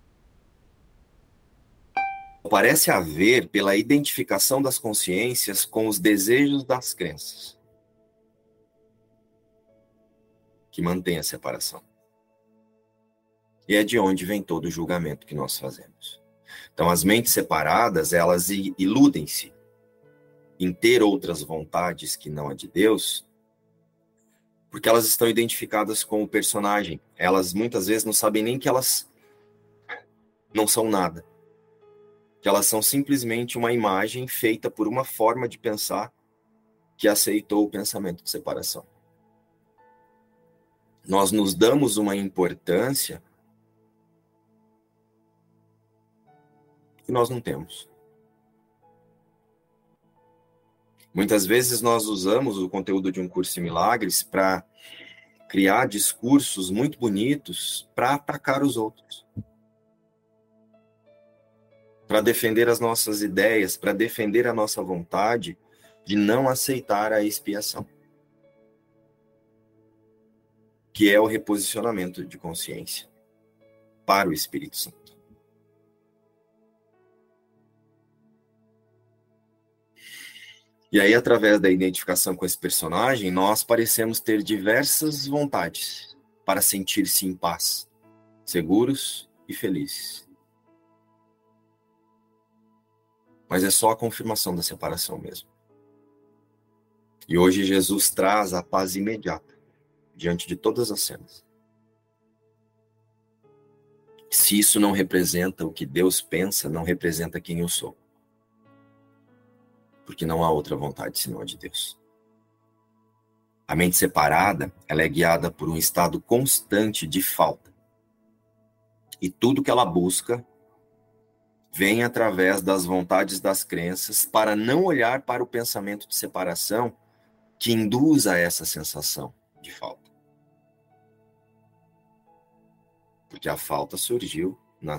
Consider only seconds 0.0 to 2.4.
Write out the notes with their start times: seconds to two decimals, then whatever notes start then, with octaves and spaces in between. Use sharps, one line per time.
1.97 G5